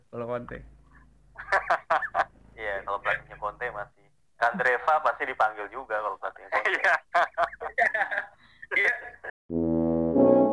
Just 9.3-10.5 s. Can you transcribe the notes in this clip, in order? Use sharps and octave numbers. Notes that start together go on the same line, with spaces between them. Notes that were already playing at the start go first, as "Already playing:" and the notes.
E2
B1 A3 C4 C#4